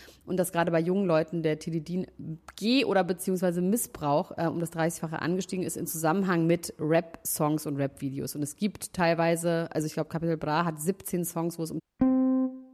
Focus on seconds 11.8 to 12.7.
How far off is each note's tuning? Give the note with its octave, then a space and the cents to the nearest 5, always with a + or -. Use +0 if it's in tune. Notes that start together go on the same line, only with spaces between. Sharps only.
C4 -10